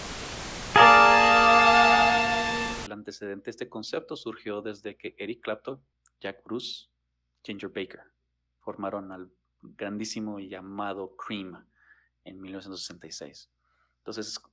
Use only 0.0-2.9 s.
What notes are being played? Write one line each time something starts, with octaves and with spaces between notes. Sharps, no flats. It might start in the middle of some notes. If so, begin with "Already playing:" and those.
A#3 G#4 A#4 D5 F5 A5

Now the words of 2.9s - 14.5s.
el antecedente de este concepto surgió desde que Eric Clapton, Jack Bruce, Ginger Baker formaron al grandísimo y llamado Cream en 1966. Entonces